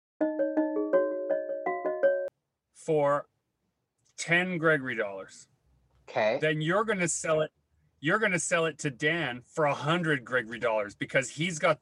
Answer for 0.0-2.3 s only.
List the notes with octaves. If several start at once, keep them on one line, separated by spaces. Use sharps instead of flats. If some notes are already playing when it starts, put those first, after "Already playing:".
D#4 D#5
C#5
D#4 D#5
G#4
F#4 C#5
F#4
C#5 D#5
C#5
F#4 F5
F#4 D#5
C#5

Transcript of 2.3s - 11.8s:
for 10 Gregory dollars. Okay. Then you're going to sell it. You're going to sell it to Dan for a hundred Gregory dollars because he's got